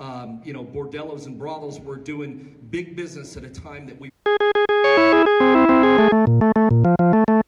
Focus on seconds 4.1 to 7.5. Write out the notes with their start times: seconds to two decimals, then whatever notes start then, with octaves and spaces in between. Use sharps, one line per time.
4.26 G#4
4.40 G#4
4.55 G#4
4.69 G#4
4.84 C#5
4.97 E4
5.12 G#4
5.26 G#4
5.40 C4
5.55 E4
5.69 C4
5.83 G#4
5.98 A3
6.12 A3
6.27 A#2
6.41 A3
6.56 A3
6.71 A#2
6.85 F3
6.99 F3
7.13 A3
7.28 A3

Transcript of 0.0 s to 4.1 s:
Um, you know, bordellos and brothels were doing big business at a time that we